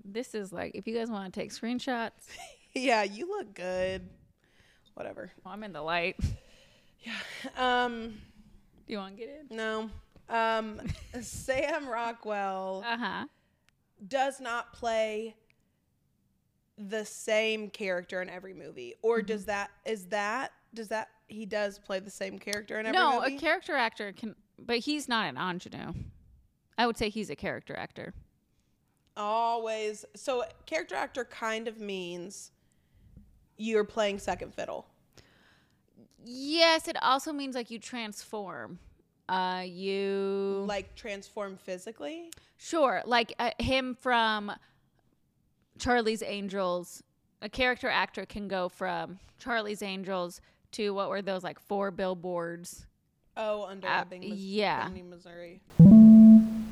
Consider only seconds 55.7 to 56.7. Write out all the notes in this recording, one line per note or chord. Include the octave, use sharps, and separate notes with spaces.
E3
G3
A3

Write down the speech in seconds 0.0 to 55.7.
This is like, if you guys want to take screenshots, Yeah, you look good. Whatever. I'm in the light. Yeah. Um, Do you want to get in? no. Um, Sam Rockwell Uh huh. does not play the same character in every movie, or Mm-hmm. does that is that does that he does play the same character in every No, movie? No, a character actor can, but he's not an ingenue. I would say he's a character actor. Always. So character actor kind of means you're playing second fiddle. Yes, it also means like you transform. Uh, you Like transform physically. sure like uh, him from Charlie's Angels. A character actor can go from Charlie's Angels to what were those like four billboards Oh, under Uh, Ebbing, Mis- yeah. Missouri.